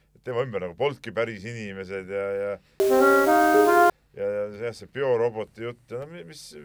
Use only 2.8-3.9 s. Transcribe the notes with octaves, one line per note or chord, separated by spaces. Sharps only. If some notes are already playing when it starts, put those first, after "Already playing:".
Already playing: G4 D#5
C4
C#4 G4
D#4 F5
G#4
F4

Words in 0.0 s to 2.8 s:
tema ümber nagu polnudki päris inimesed ja, ja